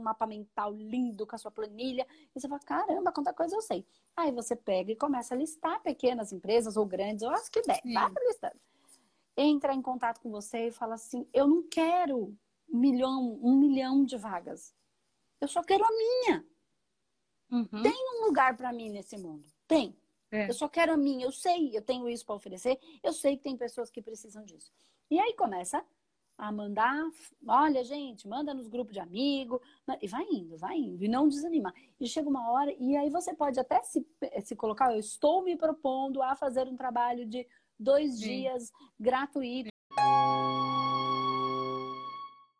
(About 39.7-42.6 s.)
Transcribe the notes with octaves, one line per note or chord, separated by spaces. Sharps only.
C3 G#5 C#6